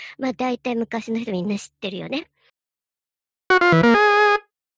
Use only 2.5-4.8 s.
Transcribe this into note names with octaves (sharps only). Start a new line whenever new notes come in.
F#4
F4
E3
A#3
G#4